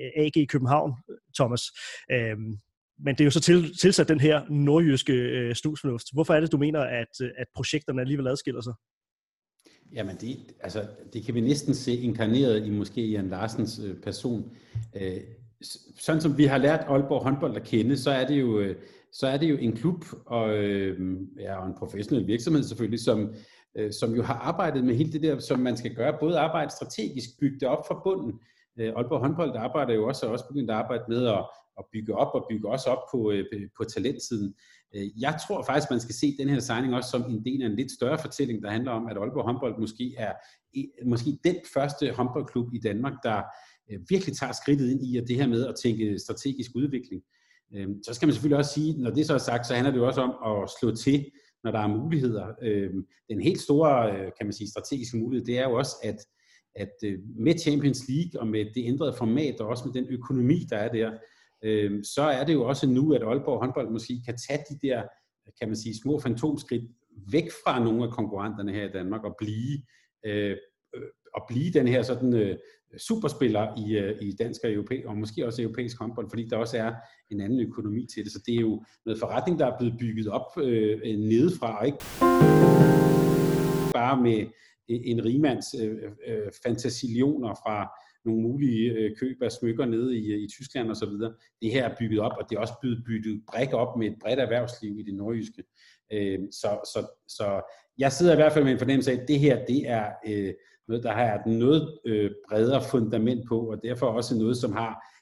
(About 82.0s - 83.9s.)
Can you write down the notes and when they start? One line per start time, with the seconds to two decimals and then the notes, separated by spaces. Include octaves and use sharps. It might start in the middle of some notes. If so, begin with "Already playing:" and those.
82.21 C4 F4
82.41 D#3 G#3
82.61 C3 F3
82.80 D#3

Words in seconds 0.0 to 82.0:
AG i København, Thomas. Øhm, men det er jo så til, tilsat den her nordjyske øh, snusfornuft. Hvorfor er det, du mener, at, øh, at projekterne alligevel adskiller sig? Jamen, det, altså, det kan vi næsten se inkarneret i måske Jan Larsens øh, person. Øh, sådan som vi har lært Aalborg håndbold at kende, så er det jo, øh, så er det jo en klub og, øh, ja, og en professionel virksomhed selvfølgelig, som, øh, som jo har arbejdet med hele det der, som man skal gøre, både arbejde strategisk, bygge det op fra bunden. Øh, Aalborg håndbold der arbejder jo også, og også begyndt at arbejde med at, at bygge op, og bygge også op på, øh, på talentsiden. Øh, jeg tror faktisk, man skal se den her signing også som en del af en lidt større fortælling, der handler om, at Aalborg håndbold måske er måske den første håndboldklub i Danmark, der øh, virkelig tager skridtet ind i at det her med at tænke strategisk udvikling. Øh, så skal man selvfølgelig også sige, når det så er sagt, så handler det jo også om at slå til når der er muligheder. Øh, den helt store, øh, kan man sige, strategiske mulighed, det er jo også, at, at øh, med Champions League og med det ændrede format, og også med den økonomi, der er der, øh, så er det jo også nu, at Aalborg håndbold måske kan tage de der, kan man sige, små fantomskridt væk fra nogle af konkurrenterne her i Danmark og blive øh, øh at blive den her sådan øh, superspiller i, øh, i dansk og europæisk, og måske også europæisk håndbold, fordi der også er en anden økonomi til det. Så det er jo noget forretning, der er blevet bygget op øh, nedefra, og ikke